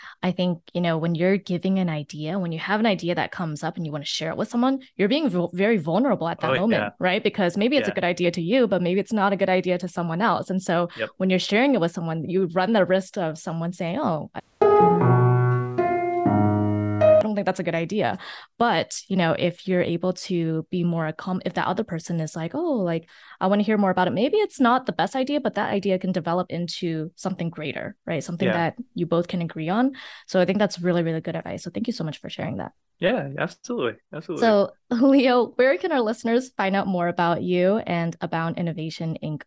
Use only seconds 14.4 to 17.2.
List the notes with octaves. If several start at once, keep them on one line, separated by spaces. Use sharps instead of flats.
G#4
F3
B2
F4
G#2
D#5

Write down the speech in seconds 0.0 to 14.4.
I think, you know, when you're giving an idea, when you have an idea that comes up and you want to share it with someone, you're being v- very vulnerable at that oh, moment, yeah. right? Because maybe it's yeah. a good idea to you, but maybe it's not a good idea to someone else. And so yep. when you're sharing it with someone, you run the risk of someone saying, Oh, I